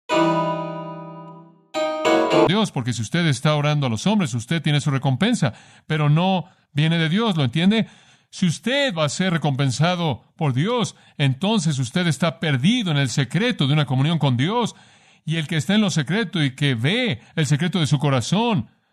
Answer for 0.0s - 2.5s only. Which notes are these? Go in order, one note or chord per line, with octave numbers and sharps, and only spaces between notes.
E3 G3 D#4 B4
D#4 G5
G#3 A#3 E4 F#4 C#5
D3 D#3 F3 C4 E4